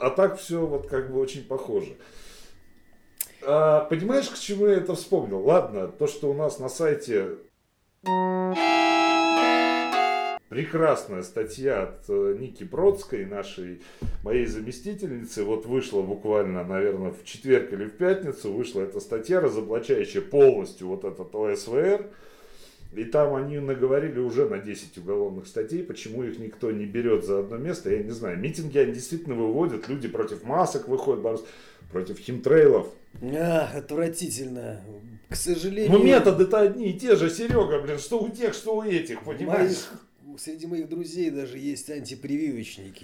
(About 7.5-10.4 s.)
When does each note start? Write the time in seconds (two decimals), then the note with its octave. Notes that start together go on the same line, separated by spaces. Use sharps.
8.06 F#3 A#5
8.55 E4 G4 F5 G#5 E6
9.37 B3 D5 E5 F5
9.92 F#4 G#4 F5